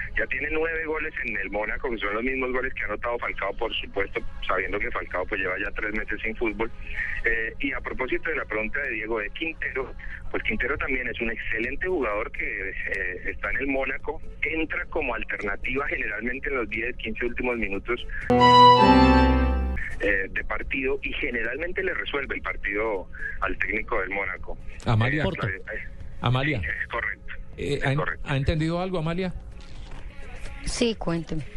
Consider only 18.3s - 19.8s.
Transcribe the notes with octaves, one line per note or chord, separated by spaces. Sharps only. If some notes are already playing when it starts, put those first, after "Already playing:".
Already playing: E2 B2 B3
B5
C2 B2 G3 C4 A5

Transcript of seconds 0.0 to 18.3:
Ya tiene nueve goles en el Mónaco, que son los mismos goles que ha anotado Falcao, por supuesto, sabiendo que Falcao pues lleva ya tres meses sin fútbol. Eh, y a propósito de la pregunta de Diego de Quintero, pues Quintero también es un excelente jugador que eh, está en el Mónaco, entra como alternativa generalmente en los 10, 15 últimos minutos